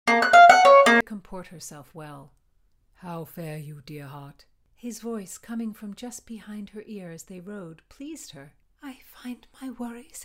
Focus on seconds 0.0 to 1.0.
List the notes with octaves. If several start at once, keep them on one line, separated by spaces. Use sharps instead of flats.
A#3
F#6
F5
F#5
C#5
A#3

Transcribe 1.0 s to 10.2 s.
comport herself well. How fare you, dear heart? His voice, coming from just behind her ear as they rode, pleased her. I find my worries